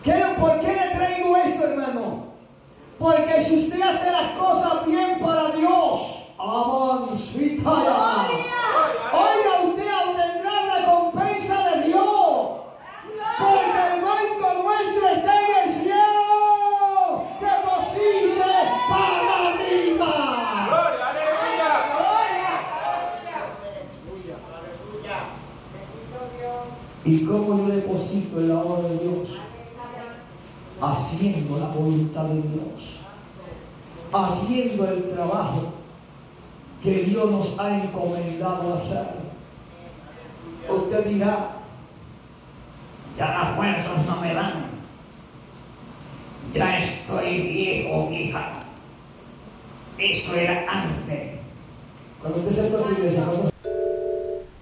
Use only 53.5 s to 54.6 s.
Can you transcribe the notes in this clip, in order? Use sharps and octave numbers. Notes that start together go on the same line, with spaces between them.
F#4 G#4 A4 D5 E5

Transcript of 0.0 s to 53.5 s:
¿Por qué le traigo esto, hermano? Porque si usted hace las cosas bien para Dios, avancita Oiga, usted obtendrá recompensa de Dios. Porque el banco nuestro está en el cielo. Deposite para arriba. Gloria, aleluya. Aleluya. ¿Y cómo yo deposito en la obra de Dios? Haciendo la voluntad de Dios. Haciendo el trabajo que Dios nos ha encomendado hacer. Usted dirá, ya las fuerzas no me dan. Ya estoy viejo, hija. Eso era antes. Cuando usted se a tu iglesia, ¿cuántos